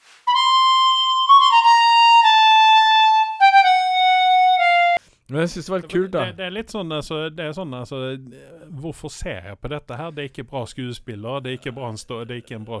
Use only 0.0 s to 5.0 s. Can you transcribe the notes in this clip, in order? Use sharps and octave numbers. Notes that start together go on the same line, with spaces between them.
B5
C6
C#6
C6
A#5
A#5
A5
G5
G5
F#5
F5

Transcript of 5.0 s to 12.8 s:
Men jeg syns det var litt kult, da. Det, det er litt sånn, altså, det er sånn altså, Hvorfor ser jeg på dette her? Det er ikke bra skuespillere, det er ikke, bra en det er ikke en bra